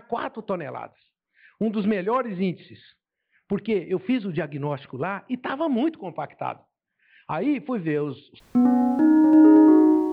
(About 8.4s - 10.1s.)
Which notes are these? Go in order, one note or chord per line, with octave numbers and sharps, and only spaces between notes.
B3
C#4
D#4
C#4
D#4
G#4
D#4
F#4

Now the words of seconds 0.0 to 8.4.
4 toneladas. Um dos melhores índices. Porque eu fiz o diagnóstico lá e estava muito compactado. Aí fui ver os, os